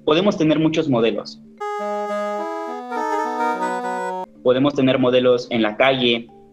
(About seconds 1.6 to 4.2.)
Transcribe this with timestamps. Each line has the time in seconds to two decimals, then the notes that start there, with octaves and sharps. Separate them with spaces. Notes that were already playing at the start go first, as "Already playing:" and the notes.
Already playing: G#4
1.80 G#3
2.09 G#3
2.39 E4
2.67 B3
2.91 A#4
2.96 D#4 A4
3.11 G#4
3.18 A4
3.25 B3
3.39 A#4
3.54 F#3
3.61 B4
3.83 F#3 B4